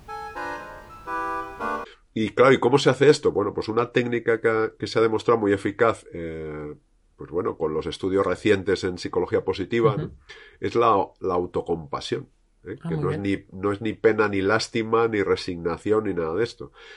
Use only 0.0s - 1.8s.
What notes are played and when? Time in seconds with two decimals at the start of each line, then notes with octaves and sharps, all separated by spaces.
0.08 A4 G#5
0.36 D4 F4 B4 C5 G#5 A#5
0.58 G#3
0.90 E6
1.06 E4 G4 B4
1.60 A3 A#3 D4 G4 A#4 B4